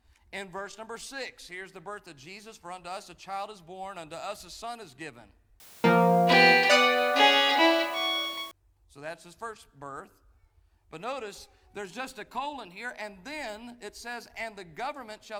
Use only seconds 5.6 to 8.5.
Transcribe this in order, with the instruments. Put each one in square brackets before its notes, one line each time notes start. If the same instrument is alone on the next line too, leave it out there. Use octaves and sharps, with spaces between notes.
[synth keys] F3 A#3
[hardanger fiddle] B3 G4
[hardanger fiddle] B3 [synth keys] D5 F#5 D#6
[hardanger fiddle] C#4 G#4
E4
C#6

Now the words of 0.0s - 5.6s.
and verse number 6. Here's the birth of Jesus. For unto us a child is born, unto us a son is given.